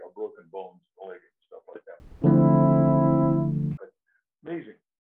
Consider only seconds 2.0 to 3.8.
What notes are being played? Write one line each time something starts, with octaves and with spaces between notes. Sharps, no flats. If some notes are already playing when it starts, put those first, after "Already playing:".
D3 F3 A3 C4 E4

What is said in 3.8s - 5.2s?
But amazing.